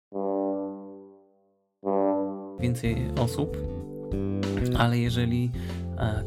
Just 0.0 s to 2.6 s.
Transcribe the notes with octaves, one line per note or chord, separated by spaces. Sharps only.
G2
G2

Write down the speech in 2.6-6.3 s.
więcej osób, ale jeżeli e,